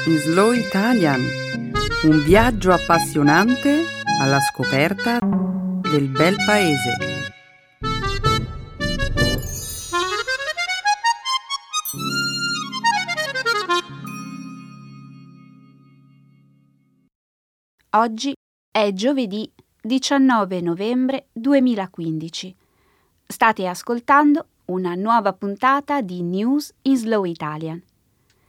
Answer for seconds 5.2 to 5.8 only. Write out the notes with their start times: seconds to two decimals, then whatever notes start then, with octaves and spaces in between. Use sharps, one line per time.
5.22 G3
5.32 F#3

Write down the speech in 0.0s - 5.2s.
in Slow Italian, un viaggio appassionante alla scoperta